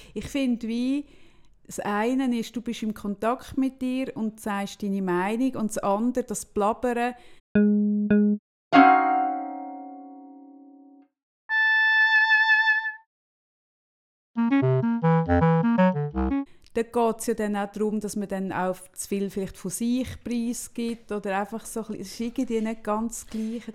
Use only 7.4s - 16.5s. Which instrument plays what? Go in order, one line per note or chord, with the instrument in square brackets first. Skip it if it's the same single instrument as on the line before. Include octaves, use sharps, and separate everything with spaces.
[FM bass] G#3
G#3
[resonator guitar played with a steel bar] C4 C#4 D#4 F#4 F5 F#5
[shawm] A5
[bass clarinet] A#3
C#4
C3
A#3
E3
F2
E3
A#3
F#3
D3
C2
C#4